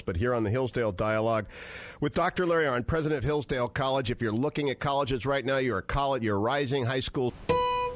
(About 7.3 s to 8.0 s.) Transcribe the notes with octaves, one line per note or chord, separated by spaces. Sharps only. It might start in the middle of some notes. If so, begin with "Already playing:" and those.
B4